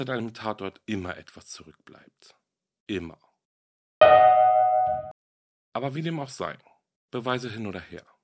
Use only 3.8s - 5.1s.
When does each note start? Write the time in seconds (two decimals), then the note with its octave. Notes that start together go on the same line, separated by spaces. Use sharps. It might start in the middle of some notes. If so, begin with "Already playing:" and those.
4.01 D#5 F#5